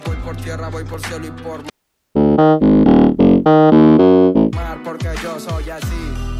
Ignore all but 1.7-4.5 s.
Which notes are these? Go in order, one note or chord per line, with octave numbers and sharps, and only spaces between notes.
D2
D#3
G#1
D#1
F#1
D#3
D#2
F#2
A1